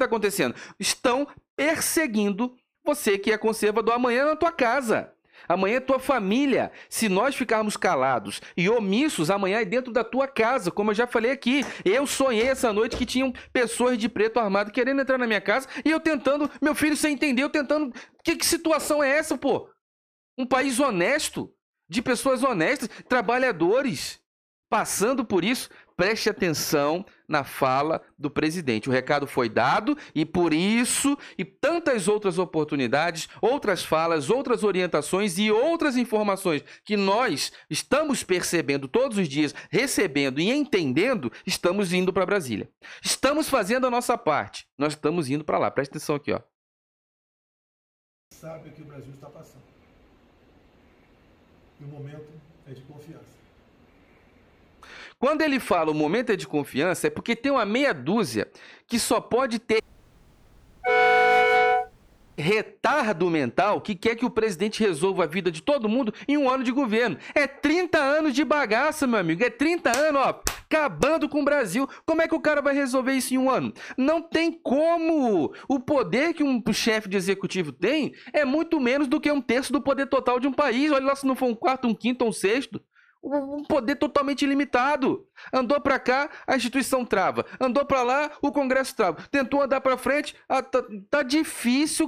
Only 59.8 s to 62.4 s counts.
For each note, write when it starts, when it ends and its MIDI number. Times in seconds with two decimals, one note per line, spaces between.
60.85 61.78 69
60.85 61.78 71
60.85 61.78 78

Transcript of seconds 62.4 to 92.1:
retardo mental que quer que o presidente resolva a vida de todo mundo em um ano de governo. É 30 anos de bagaça, meu amigo. É 30 anos, ó, acabando com o Brasil. Como é que o cara vai resolver isso em um ano? Não tem como. O poder que um chefe de executivo tem é muito menos do que um terço do poder total de um país. Olha lá se não for um quarto, um quinto ou um sexto. Um poder totalmente ilimitado. Andou para cá, a instituição trava. Andou para lá, o Congresso trava. Tentou andar para frente, ah, tá, tá, difícil